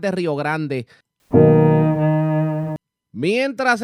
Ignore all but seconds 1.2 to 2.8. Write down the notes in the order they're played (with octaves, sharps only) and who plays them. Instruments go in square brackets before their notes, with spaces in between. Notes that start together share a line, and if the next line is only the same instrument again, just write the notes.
[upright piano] B1 B2 A#3 D#4 A#4 [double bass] D#3
[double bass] D#3